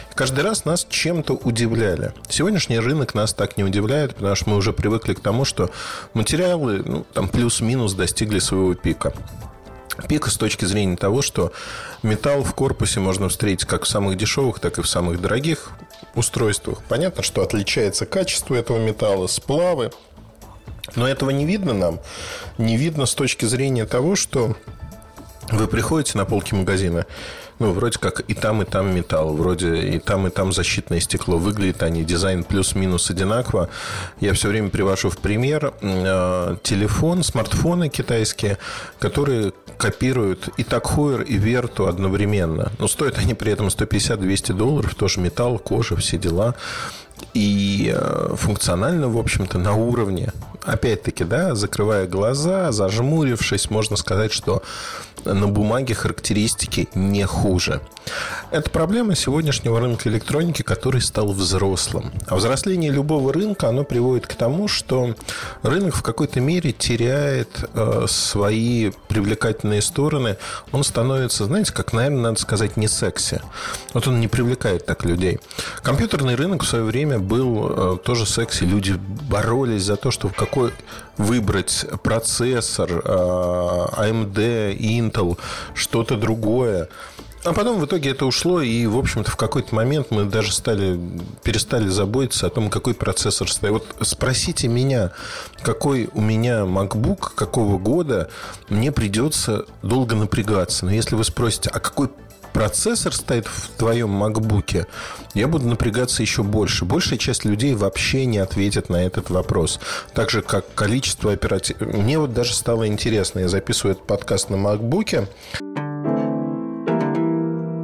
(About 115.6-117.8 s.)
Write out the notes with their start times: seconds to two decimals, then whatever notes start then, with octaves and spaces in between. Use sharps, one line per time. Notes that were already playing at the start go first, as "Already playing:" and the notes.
Already playing: G3 D4
115.77 D3
116.04 E3 A3 C4 E4
116.87 E3 G3 A#3 E4 A#4
117.01 D3
117.15 E3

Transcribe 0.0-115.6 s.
Каждый раз нас чем-то удивляли. Сегодняшний рынок нас так не удивляет, потому что мы уже привыкли к тому, что материалы ну, там плюс-минус достигли своего пика. Пика с точки зрения того, что металл в корпусе можно встретить как в самых дешевых, так и в самых дорогих устройствах. Понятно, что отличается качество этого металла, сплавы. Но этого не видно нам. Не видно с точки зрения того, что вы приходите на полки магазина, ну, вроде как и там, и там металл, вроде и там, и там защитное стекло. Выглядят они, дизайн плюс-минус одинаково. Я все время привожу в пример э, телефон, смартфоны китайские, которые копируют и Такхойер, и Верту одновременно. Но стоят они при этом 150-200 долларов, тоже металл, кожа, все дела. И э, функционально, в общем-то, на уровне опять-таки, да, закрывая глаза, зажмурившись, можно сказать, что на бумаге характеристики не хуже. Это проблема сегодняшнего рынка электроники, который стал взрослым. А взросление любого рынка, оно приводит к тому, что рынок в какой-то мере теряет э, свои привлекательные стороны. Он становится, знаете, как, наверное, надо сказать, не секси. Вот он не привлекает так людей. Компьютерный рынок в свое время был э, тоже секси. Люди боролись за то, что какой выбрать процессор, э, AMD, Intel, что-то другое. А потом в итоге это ушло, и, в общем-то, в какой-то момент мы даже стали, перестали заботиться о том, какой процессор стоит. Вот спросите меня, какой у меня MacBook, какого года, мне придется долго напрягаться. Но если вы спросите, а какой процессор стоит в твоем MacBook, я буду напрягаться еще больше. Большая часть людей вообще не ответит на этот вопрос. Так же, как количество оперативных... Мне вот даже стало интересно, я записываю этот подкаст на MacBook,